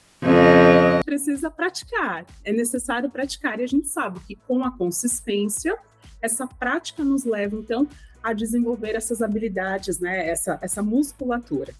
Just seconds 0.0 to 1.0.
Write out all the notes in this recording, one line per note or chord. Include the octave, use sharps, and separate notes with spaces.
F2 C#3 D#5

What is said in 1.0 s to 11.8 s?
precisa praticar. É necessário praticar. E a gente sabe que com a consistência, essa prática nos leva, então, a desenvolver essas habilidades, né, essa, essa musculatura.